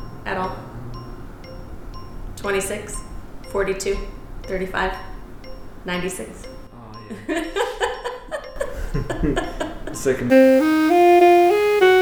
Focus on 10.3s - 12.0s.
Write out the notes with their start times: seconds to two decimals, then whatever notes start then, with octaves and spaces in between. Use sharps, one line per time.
10.31 C4
10.61 D#4
10.91 F4
11.21 F4
11.51 G#4
11.81 F#4